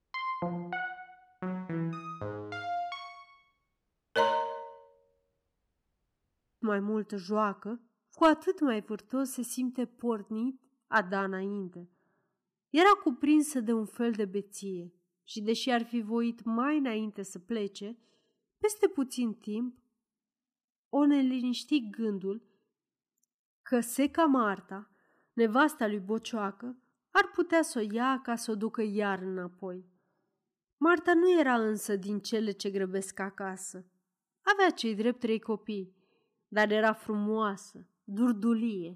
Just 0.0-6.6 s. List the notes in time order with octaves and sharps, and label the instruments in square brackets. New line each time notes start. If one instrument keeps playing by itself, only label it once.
[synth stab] C6
F3
F#5
F#3
E3
D#6
G#2
F5
C#6
[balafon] A#4 C#5 D#5 A#5 C6